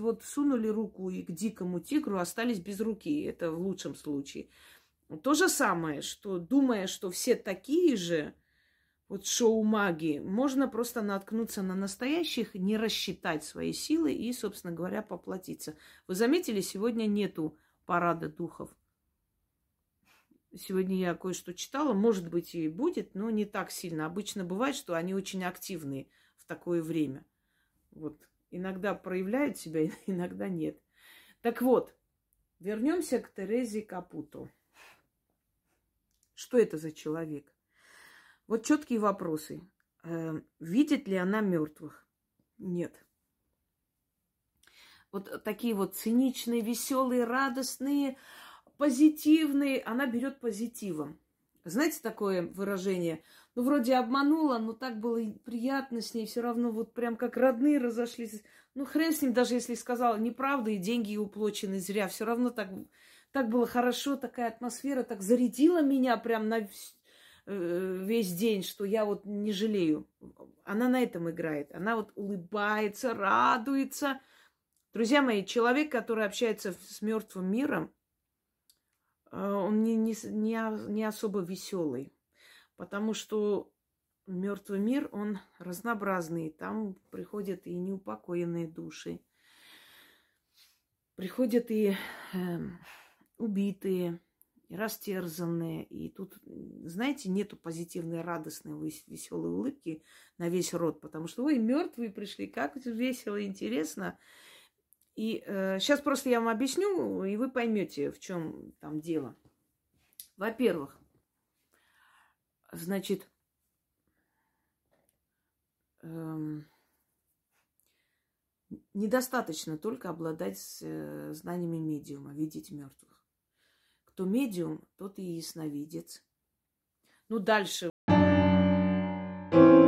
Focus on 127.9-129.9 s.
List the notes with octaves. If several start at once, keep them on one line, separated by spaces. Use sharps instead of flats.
F#2 D4
E3 C4 C#4